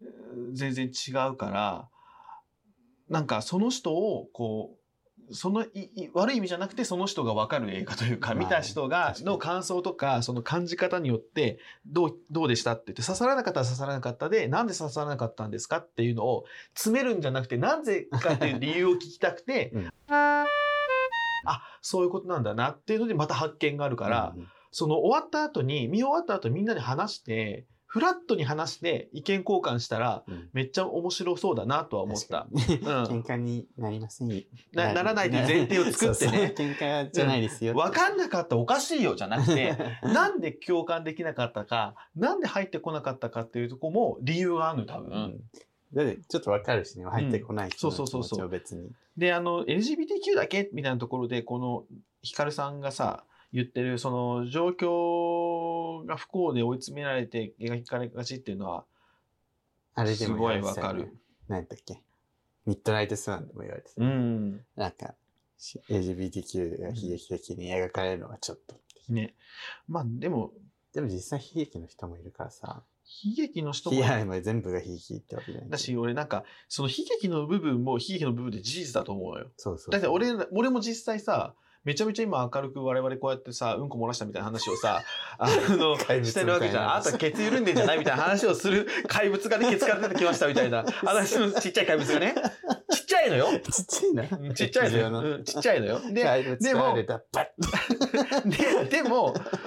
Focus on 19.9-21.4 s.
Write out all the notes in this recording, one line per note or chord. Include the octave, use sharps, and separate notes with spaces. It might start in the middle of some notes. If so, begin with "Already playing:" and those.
D4
D5
C5
A#5